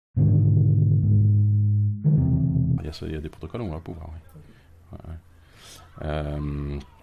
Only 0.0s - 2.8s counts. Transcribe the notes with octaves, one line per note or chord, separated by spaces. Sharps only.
G#2 B2 D3 D#3
G#2
D#3 E3 F#3 G#3
E1 B1 E2 C3